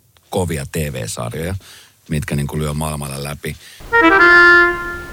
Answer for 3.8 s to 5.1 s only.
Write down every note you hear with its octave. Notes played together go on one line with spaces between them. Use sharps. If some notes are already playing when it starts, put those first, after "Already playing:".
A#4
E4
G4
F4